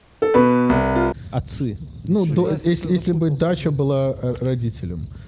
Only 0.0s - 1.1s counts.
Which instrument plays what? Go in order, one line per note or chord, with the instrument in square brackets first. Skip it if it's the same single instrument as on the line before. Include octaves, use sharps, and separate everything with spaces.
[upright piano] A4
[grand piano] B2 [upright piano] B4
[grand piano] C2
[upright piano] F4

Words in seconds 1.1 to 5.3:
Отцы. Ну, до- если, если бы дача была э, родителем.